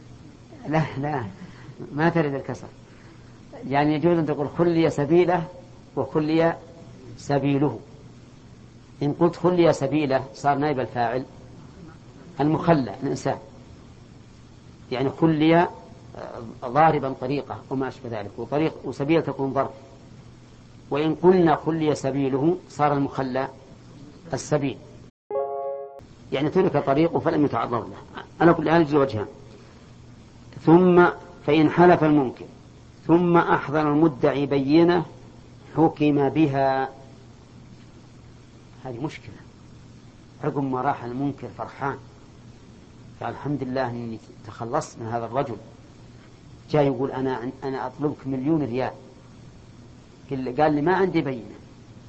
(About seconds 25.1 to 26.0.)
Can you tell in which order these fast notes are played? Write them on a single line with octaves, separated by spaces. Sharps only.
G#4 C#5 F5